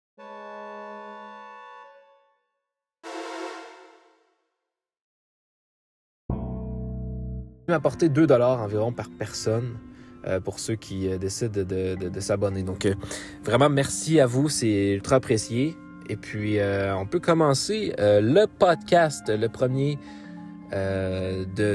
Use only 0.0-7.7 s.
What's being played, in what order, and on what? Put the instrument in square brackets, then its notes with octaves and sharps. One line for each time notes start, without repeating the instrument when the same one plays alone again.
[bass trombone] G#3 [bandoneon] B4 C#5 A5
[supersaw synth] E4 F#4 A4 A#4 C5 F5
[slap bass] B1 A3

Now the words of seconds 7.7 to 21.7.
m'apporter 2 dollars environ par personne pour ceux qui décident de, de- de- s'abonner. Donc, vraiment, merci à vous. C'est ultra apprécié. Et puis, on peut commencer le podcast, le premier de